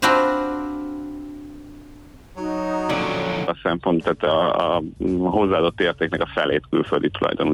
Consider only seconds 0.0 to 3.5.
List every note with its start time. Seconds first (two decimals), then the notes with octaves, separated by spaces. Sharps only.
0.02 C4 D4 F4 F#4 B4 C5
2.38 F#3 D#4 F#4
2.90 F2 D3 C#4 D5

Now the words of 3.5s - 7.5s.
a szempont, tehát a, a hozzáadott értéknek a felét külföldi tulajdonú